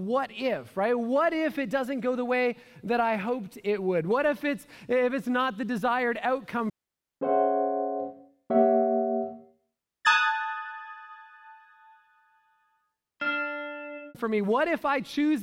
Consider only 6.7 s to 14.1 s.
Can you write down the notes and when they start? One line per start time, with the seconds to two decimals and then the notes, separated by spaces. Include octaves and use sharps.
7.21 C#4 G#4 C5 C#5 E5 F#5
8.50 A#3 G4 C#5 E5 F#5
10.05 A5 D#6 F#6 G#6 A6
13.21 D4 F6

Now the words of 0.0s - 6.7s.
what if, right? What if it doesn't go the way that I hoped it would? What if it's, if it's not the desired outcome